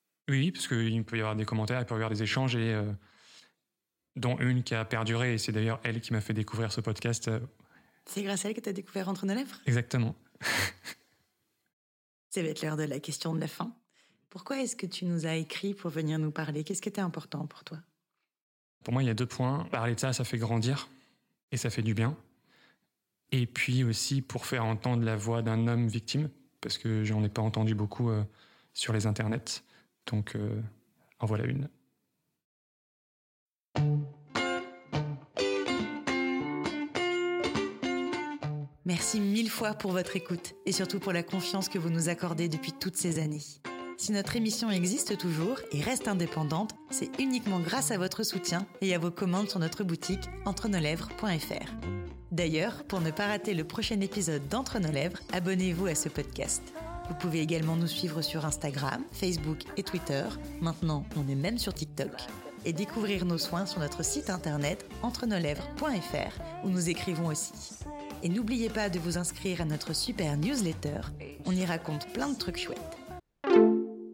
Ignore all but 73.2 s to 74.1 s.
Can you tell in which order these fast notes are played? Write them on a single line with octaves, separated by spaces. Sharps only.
C#4 G4 F4 A4 A3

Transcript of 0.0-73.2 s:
Oui, parce qu'il peut y avoir des commentaires, il peut y avoir des échanges, et euh, dont une qui a perduré. Et c'est d'ailleurs elle qui m'a fait découvrir ce podcast. C'est grâce à elle que tu as découvert Entre nos lèvres? Exactement. Ça va être l'heure de la question de la fin. Pourquoi est-ce que tu nous as écrit pour venir nous parler? Qu'est-ce qui était important pour toi? Pour moi, il y a deux points. Parler de ça, ça fait grandir et ça fait du bien. Et puis aussi pour faire entendre la voix d'un homme victime, parce que j'en ai pas entendu beaucoup euh, sur les internets. Donc, euh, en voilà une. Merci mille fois pour votre écoute et surtout pour la confiance que vous nous accordez depuis toutes ces années. Si notre émission existe toujours et reste indépendante, c'est uniquement grâce à votre soutien et à vos commandes sur notre boutique entre-nos-lèvres.fr. D'ailleurs, pour ne pas rater le prochain épisode d'Entre nos lèvres, abonnez-vous à ce podcast. Vous pouvez également nous suivre sur Instagram, Facebook et Twitter. Maintenant, on est même sur TikTok. Et découvrir nos soins sur notre site internet entre-nos-lèvres.fr où nous écrivons aussi. Et n'oubliez pas de vous inscrire à notre super newsletter. On y raconte plein de trucs chouettes.